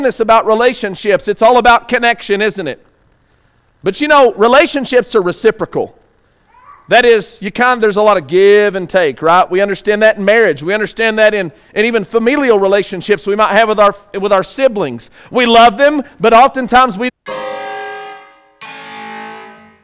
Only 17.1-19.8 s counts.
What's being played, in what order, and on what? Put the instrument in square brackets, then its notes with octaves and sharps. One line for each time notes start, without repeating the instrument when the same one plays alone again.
[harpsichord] D#4 C5 C#5 [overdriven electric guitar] G#4 G5
[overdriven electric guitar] A3 G#5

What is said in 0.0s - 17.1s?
this about relationships. It's all about connection, isn't it? But you know, relationships are reciprocal. That is, you kind of, there's a lot of give and take, right? We understand that in marriage. We understand that in, in even familial relationships we might have with our, with our siblings. We love them, but oftentimes we